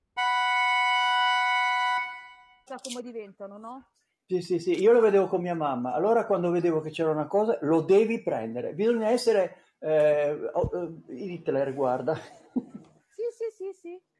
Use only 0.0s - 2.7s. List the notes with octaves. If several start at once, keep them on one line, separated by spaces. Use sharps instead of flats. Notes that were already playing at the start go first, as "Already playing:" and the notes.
F#5 B5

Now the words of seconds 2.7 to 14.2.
come diventano, no? sì, sì, sì, io lo vedevo con mia mamma. Allora quando vedevo che c'era una cosa, lo devi prendere. Bisogna essere eh, eh, Hitler, guarda. Sì, sì, sì, sì.